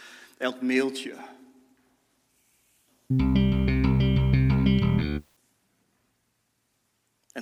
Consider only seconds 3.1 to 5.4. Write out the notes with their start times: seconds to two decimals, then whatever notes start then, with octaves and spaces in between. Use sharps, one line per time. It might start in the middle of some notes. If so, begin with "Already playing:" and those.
Already playing: C3
3.19 C2
3.35 G3
3.52 C2
3.68 C3
3.84 C2
4.00 G3
4.16 C2
4.33 C3
4.49 C2
4.66 G3
4.82 E1
4.98 D2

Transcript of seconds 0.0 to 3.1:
elk mailtje.